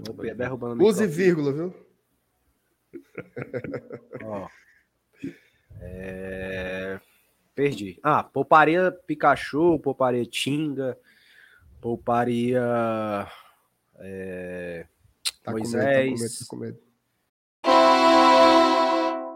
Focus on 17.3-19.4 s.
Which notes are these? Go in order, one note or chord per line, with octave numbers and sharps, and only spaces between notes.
C4 E4 F#4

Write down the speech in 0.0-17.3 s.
Opa, derrubando o Use vírgula, viu? Ó. É, Perdi. Ah, pouparia Pikachu, pouparia Tinga, pouparia é, Tá com medo, Moisés. tá com medo, tá com medo.